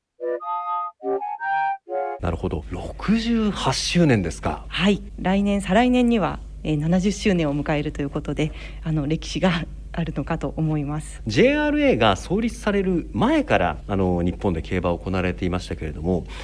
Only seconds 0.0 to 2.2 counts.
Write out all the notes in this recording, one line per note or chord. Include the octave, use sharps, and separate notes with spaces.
F4 B4 D5 D#5
F5 A5 D#6
C#4 G4 D#5 F#5
F#5 G#5 A5
G5 A#5 G6
F4 G#4 C#5 F#5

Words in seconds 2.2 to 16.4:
なるほど。68周年ですか。はい。来年再来年にはえー、70周年を迎えるということで あの歴史があるのかと思います。JRA が創立される前からあの日本で競馬を行われていましたけれども